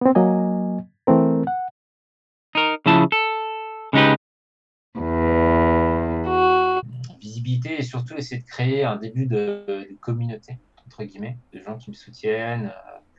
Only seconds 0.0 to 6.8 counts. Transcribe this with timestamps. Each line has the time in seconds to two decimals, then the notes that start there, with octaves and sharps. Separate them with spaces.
0.01 B3 C4
0.15 F#3 A#3 D#5 G#5
1.07 E3 A3 C4 A#4
1.47 F#5
2.55 D#4 A#4
2.86 C#3 F3 E4 A5
3.12 A4
3.93 C#3 G#3 D#4 G4 B4
4.99 E2
6.28 F#4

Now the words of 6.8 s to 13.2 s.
visibilité et surtout essayer de créer un début de, de communauté, entre guillemets, de gens qui me soutiennent.